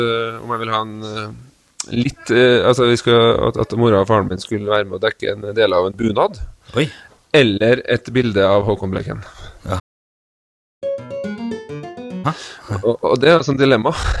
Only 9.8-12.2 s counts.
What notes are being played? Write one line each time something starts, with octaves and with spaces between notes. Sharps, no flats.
C#5
B2
C#5
G#3
A#3
A4
D3
F4
B3
F#3